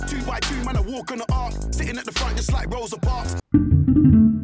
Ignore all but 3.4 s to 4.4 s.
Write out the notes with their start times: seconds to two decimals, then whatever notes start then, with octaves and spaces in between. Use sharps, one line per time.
3.54 F1 D4
3.71 F2 D3
3.88 F1 C4
3.96 D4
4.04 D3 C4
4.09 F2 A3